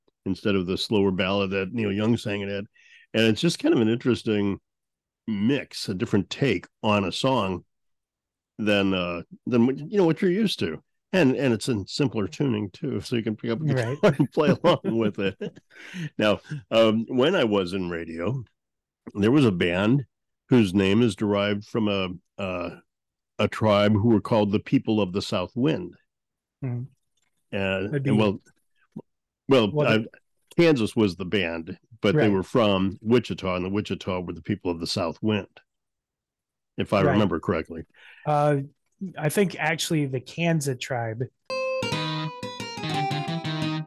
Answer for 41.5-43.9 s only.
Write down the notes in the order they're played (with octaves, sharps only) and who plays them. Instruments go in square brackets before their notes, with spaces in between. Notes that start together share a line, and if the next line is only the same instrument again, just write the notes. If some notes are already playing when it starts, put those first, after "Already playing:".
Already playing: [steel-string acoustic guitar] C5
A#4
[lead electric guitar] D#3 [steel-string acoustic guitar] B4
[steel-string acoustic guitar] B4
A#4
G#4
[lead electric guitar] D#3
[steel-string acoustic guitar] F#4
[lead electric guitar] D3 [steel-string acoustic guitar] G4
[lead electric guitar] D3 [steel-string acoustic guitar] F4
[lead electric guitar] E3 [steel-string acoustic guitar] E4
[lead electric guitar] D#3 [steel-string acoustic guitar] E4
[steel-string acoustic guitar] D#4